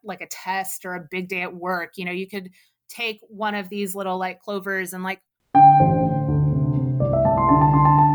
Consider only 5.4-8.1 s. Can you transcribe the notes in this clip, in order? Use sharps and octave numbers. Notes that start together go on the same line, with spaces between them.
D3 G5
A1 C5
D3
D2
C3
C3
C2 D5
E5
C2 A5
C6
D3 A5
A5
D3 C6
A5
A5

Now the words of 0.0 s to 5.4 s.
like a test or a big day at work. You know, you could take one of these little like clovers and like